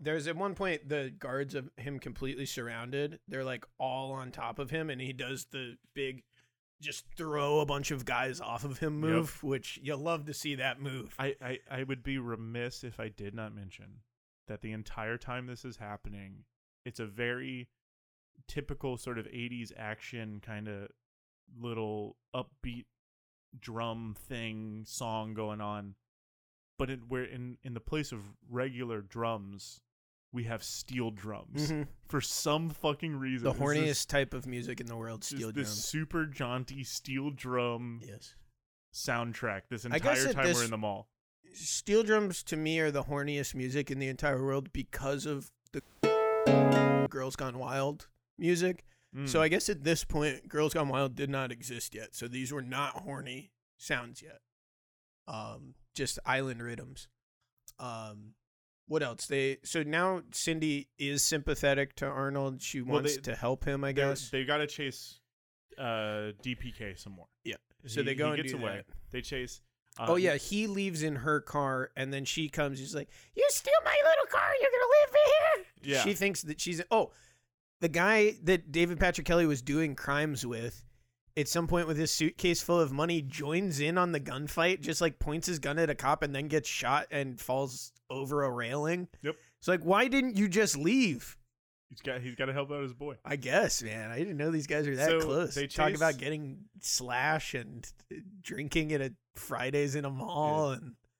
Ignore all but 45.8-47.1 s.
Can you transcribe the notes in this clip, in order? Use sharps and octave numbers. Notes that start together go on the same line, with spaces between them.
A4 B4 E5
C#3 G#3 B3 G#4
D#5 F5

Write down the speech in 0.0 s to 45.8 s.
There's at one point the guards of him completely surrounded. They're like all on top of him, and he does the big, just throw a bunch of guys off of him Yep. move, which you'll love to see that move. I, I, I would be remiss if I did not mention that the entire time this is happening, it's a very typical sort of 80s action kind of little upbeat drum thing song going on. But it, we're in, in the place of regular drums, we have steel drums. Mhm. For some fucking reason. The horniest this- type of music in the world, steel this drums. super jaunty steel drum Yes. soundtrack this entire time this- we're in the mall. Steel drums to me are the horniest music in the entire world because of the